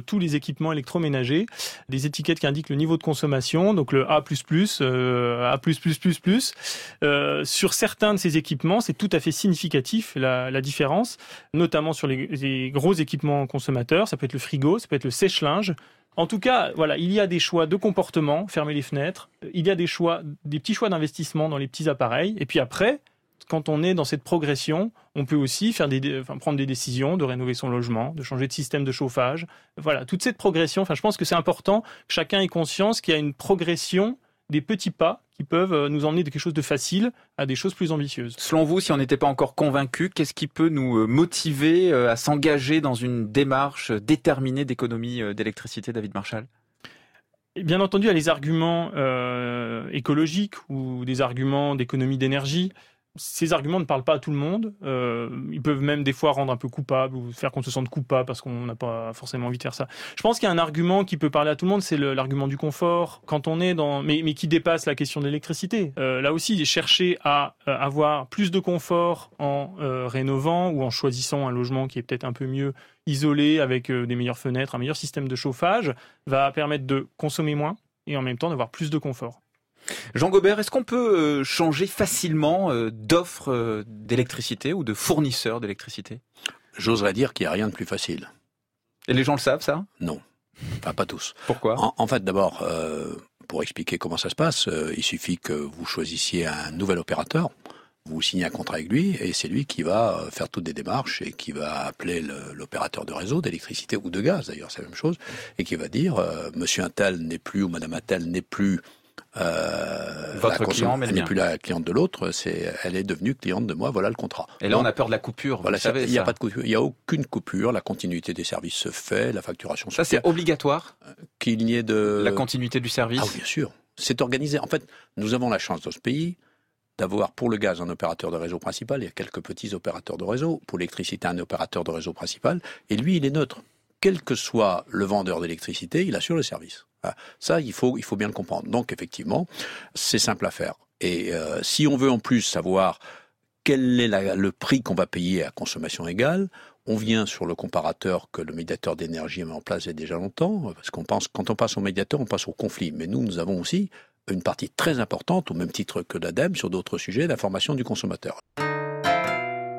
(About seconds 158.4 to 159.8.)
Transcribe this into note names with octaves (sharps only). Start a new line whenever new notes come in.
D3 D#4
F3 E4 F4 G5
B2 F5